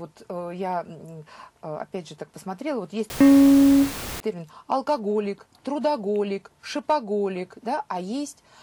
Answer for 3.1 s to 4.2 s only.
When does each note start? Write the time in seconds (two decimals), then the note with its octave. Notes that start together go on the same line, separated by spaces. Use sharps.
3.21 C#4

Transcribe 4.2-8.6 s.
термин алкоголик, трудоголик, шипоголик, да? А есть